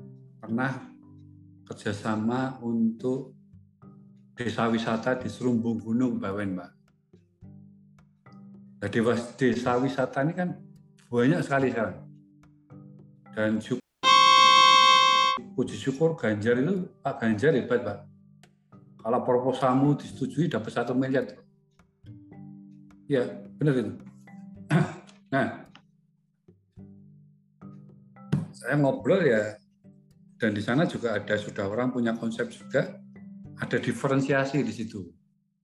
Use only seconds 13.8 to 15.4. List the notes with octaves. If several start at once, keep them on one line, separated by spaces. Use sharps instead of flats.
C5 C#6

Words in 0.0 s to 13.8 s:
pernah kerjasama untuk desa wisata di Serumbung Gunung Bawen Mbak jadi desa wisata ini kan banyak sekali sekarang. Dan